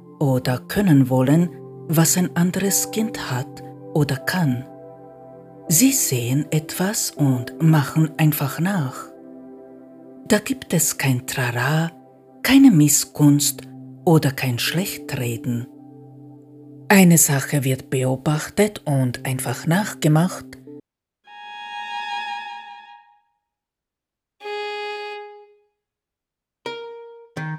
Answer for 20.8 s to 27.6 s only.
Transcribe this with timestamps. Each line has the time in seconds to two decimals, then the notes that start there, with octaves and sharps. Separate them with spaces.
21.30 G#5 A#5
24.42 G#4
26.66 A#4
27.37 D#3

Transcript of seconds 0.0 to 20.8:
oder können wollen, was ein anderes Kind hat oder kann. Sie sehen etwas und machen einfach nach. Da gibt es kein Trara, keine Missgunst oder kein Schlechtreden. Eine Sache wird beobachtet und einfach nachgemacht,